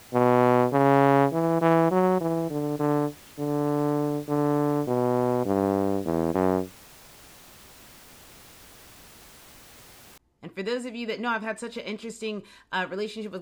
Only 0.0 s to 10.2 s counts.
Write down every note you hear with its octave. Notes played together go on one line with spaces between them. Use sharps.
B2
C#3
E3
E3
F#3
E3
D3
D3
D3
D3
B2
G2
E2
F#2